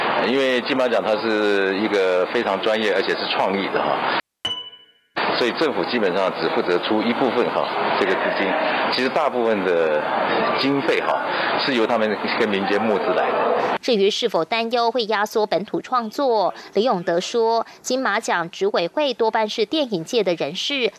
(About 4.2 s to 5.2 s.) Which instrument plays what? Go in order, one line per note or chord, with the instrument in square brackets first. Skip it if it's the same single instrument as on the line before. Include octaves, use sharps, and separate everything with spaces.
[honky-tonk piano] F#7